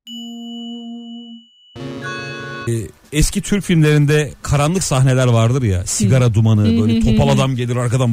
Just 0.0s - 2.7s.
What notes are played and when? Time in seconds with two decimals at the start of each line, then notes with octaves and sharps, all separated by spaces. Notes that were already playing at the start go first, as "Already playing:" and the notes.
0.07 A#3 F#7
1.76 A#2 C#3 C4
2.02 A4 C#6 F#6 G#6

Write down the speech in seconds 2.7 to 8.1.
eski Türk filmlerinde karanlık sahneler vardır ya. Sigara dumanı böyle topal adam gelir arkadan